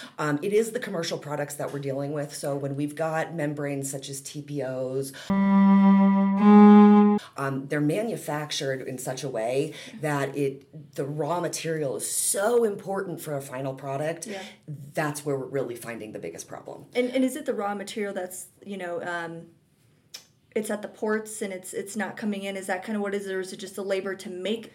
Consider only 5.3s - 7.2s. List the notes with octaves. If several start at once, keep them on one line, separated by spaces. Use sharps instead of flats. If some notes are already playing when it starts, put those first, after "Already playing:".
Already playing: G3
G#3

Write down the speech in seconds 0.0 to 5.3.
Um, it is the commercial products that we're dealing with. So when we've got membranes such as TPOs,